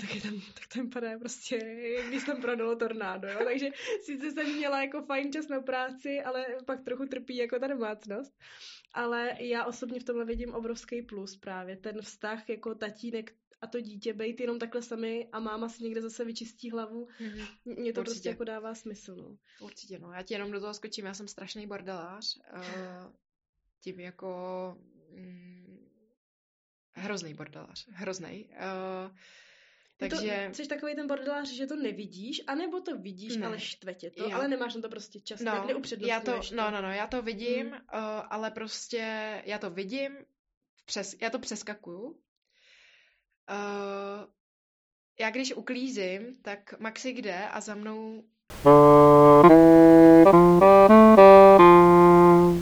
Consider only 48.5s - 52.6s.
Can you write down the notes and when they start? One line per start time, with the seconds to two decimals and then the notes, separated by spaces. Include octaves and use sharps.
48.66 D3
49.43 F3
49.49 E3
50.25 G3
50.33 F3
50.61 G3
50.89 A3
51.17 G3
51.59 F3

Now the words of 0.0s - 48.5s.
tak, je tam, tak tam padá prostě, když tam prodalo tornádo, jo? takže sice jsem měla jako fajn čas na práci, ale pak trochu trpí jako ta domácnost. Ale já osobně v tomhle vidím obrovský plus právě, ten vztah jako tatínek a to dítě být jenom takhle sami a máma si někde zase vyčistí hlavu. Mm-hmm. Mně to Určitě. prostě jako dává smysl. No. Určitě, no. Já ti jenom do toho skočím, já jsem strašný bordelář. Uh, tím jako mm, hrozný bordelář. Hrozný. Uh, takže... To, jsi takový ten bordelář, že to nevidíš, anebo to vidíš, ne. ale štve tě to, já... ale nemáš na to prostě čas, no, já to, to. No, no, no, já to vidím, hmm. uh, ale prostě já to vidím, přes, já to přeskakuju, Uh, já když uklízím, tak Maxi jde a za mnou